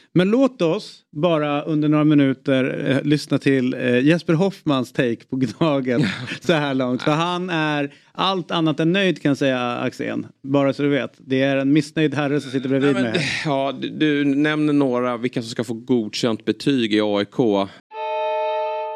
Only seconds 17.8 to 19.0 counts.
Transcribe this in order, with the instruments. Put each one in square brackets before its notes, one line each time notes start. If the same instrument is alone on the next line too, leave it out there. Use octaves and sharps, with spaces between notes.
[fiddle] A4 D#5